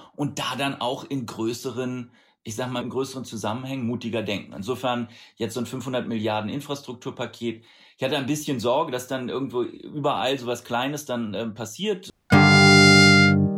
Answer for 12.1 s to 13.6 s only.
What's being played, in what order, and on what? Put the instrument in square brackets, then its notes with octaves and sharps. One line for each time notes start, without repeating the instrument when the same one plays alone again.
[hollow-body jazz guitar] G2 D3 [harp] D#3 G3 [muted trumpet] F5